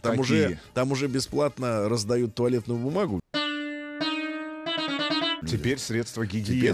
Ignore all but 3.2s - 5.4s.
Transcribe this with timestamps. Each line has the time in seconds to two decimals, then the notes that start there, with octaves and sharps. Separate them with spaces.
3.34 D4
4.01 D#4
4.66 E4
4.78 D#4
4.88 C#4
4.99 D4
5.10 D#4
5.21 E4